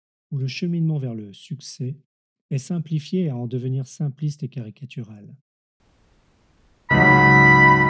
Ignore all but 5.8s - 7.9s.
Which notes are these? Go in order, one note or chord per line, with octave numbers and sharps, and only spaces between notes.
C#2 G#2 F#3 B5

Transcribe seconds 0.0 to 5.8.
où le cheminement vers le succès est simplifié à en devenir simpliste et caricatural.